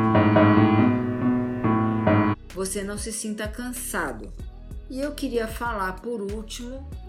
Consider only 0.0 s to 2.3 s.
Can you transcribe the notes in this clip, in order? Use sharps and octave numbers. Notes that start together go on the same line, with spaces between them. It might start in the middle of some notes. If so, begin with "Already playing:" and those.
Already playing: A2
G#2
G#2
A2
B2
B2
A2
G#2